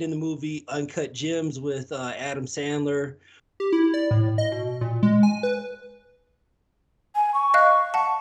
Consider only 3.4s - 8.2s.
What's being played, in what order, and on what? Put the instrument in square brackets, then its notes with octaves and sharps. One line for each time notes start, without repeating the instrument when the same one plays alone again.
[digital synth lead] G4
E4
D5
A2
D#5
B2
A#2
G#3
G#5
B4
[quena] G#5
C#6
[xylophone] D#5 F5 F#6
F#5 A5